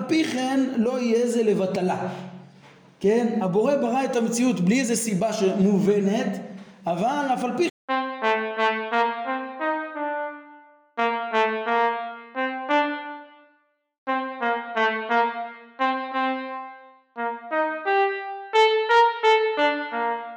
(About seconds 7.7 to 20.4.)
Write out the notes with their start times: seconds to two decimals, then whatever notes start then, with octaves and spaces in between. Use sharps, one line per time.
7.89 C4
8.22 A3
8.57 A3
8.92 A#3
9.26 C4
9.60 D#4
9.95 D4
10.98 A#3
11.33 A3
11.67 A#3
12.36 C4
12.69 D4
14.08 C4
14.41 A#3
14.76 A3
15.10 A#3
15.80 C4
16.13 C4
17.17 A#3
17.51 D#4
17.86 G4
18.54 A4
18.89 A#4
19.23 A4
19.57 D4
19.92 A#3